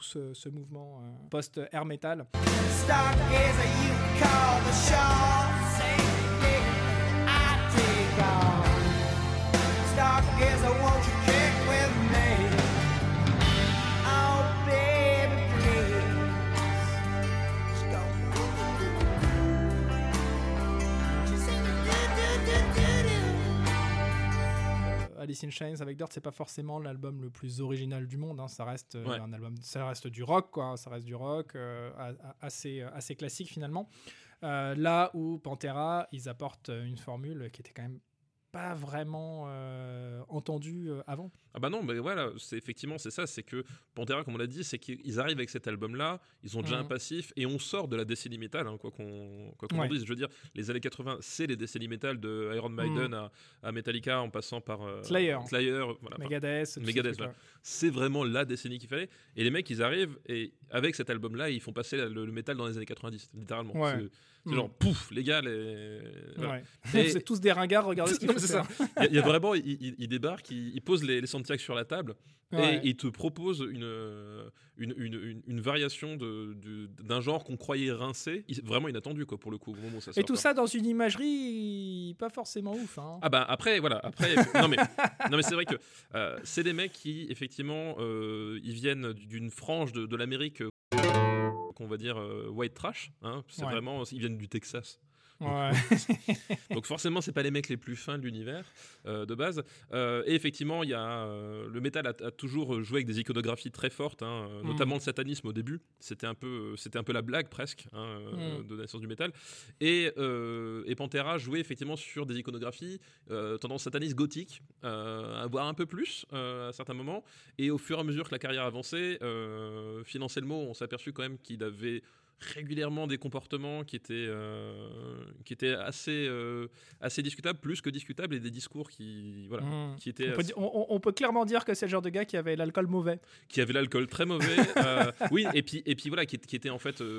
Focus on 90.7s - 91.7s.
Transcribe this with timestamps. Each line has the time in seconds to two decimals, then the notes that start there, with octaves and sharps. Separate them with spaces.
90.92 B2
90.98 D3
91.03 F3
91.09 C#3
91.14 A2